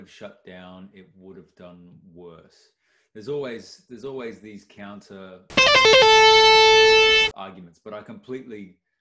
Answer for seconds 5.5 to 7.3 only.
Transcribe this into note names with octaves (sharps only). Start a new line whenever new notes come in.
C5
D5
C5
A4
C5
A4